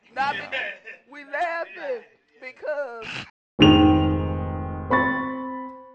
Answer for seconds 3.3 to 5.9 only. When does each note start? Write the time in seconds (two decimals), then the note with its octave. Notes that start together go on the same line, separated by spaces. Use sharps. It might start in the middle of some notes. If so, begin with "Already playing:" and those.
3.59 F1 G#2 D#3 G#3 F7
4.90 C4 B5 C#6 A6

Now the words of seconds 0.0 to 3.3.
Not because we laughing because